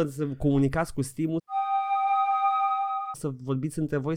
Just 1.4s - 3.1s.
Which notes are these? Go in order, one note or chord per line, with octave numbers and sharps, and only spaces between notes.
G5 D#6